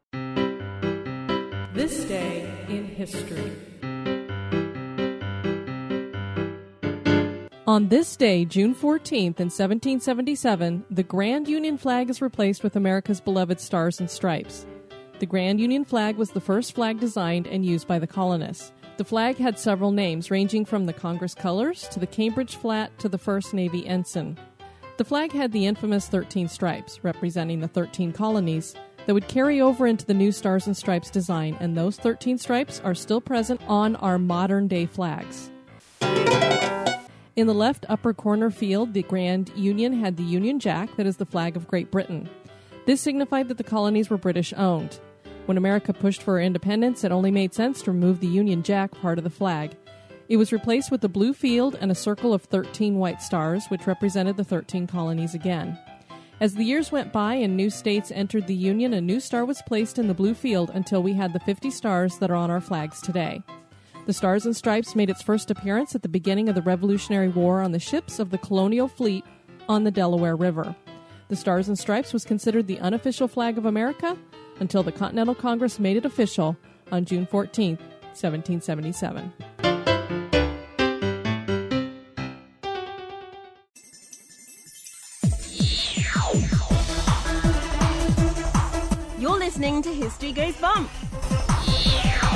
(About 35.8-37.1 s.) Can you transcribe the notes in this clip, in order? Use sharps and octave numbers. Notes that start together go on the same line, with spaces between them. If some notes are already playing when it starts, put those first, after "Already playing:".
D2 D3 G3 G4
A4
A#4
D2 D3 G3 B4
E5
F#5
E2 B2 G3
F#5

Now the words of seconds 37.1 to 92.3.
In the left upper corner field, the Grand Union had the Union Jack, that is the flag of Great Britain. This signified that the colonies were British owned. When America pushed for independence, it only made sense to remove the Union Jack part of the flag. It was replaced with a blue field and a circle of 13 white stars, which represented the 13 colonies again. As the years went by and new states entered the Union, a new star was placed in the blue field until we had the 50 stars that are on our flags today. The Stars and Stripes made its first appearance at the beginning of the Revolutionary War on the ships of the colonial fleet on the Delaware River. The Stars and Stripes was considered the unofficial flag of America until the Continental Congress made it official on June 14, 1777. Listening to History Goes Bump.